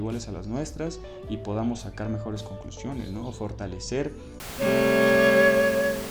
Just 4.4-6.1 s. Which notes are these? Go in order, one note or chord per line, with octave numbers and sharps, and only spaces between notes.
C3 G3 A3 C#5